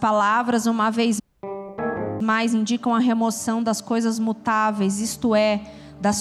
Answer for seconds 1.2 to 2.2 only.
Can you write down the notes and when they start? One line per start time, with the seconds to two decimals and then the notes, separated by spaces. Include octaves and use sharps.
1.43 G3
1.78 D#2 D#3 A3 A#3 E5 G#5
1.96 G#2 F3 C4